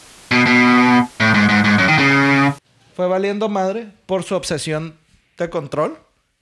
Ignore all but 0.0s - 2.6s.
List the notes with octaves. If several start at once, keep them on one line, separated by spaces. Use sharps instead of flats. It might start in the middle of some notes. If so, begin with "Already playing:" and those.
B2
B2
A2
G#2
G#2
G#2
F#2
D#3
C#3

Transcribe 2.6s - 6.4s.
fue valiendo madre por su obsesión de control,